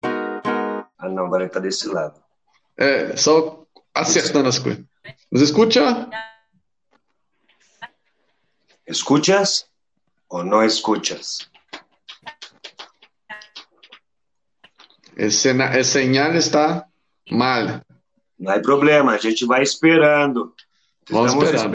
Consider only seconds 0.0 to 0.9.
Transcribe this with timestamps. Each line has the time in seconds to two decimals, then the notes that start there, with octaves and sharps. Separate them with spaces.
0.03 G#3 B3 D#4 F#4 A#4
0.45 G#3 B3 D#4 F#4 A#4